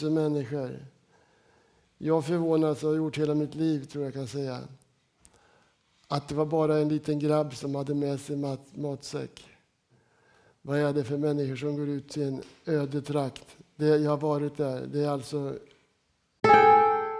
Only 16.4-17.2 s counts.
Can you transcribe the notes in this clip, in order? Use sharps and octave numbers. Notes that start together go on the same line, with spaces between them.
G#4 A4 G5